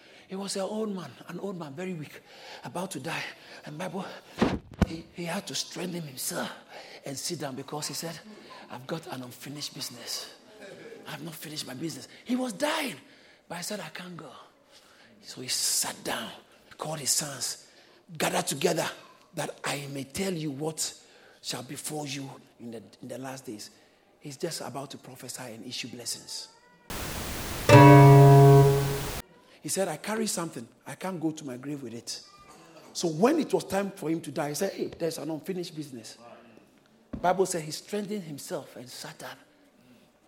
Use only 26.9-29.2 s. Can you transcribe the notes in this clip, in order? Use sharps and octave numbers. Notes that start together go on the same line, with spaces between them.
C#3 D4